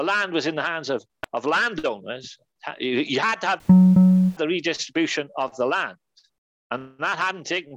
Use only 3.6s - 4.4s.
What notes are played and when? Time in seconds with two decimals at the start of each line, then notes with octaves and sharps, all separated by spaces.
3.69 F#3
3.96 F#3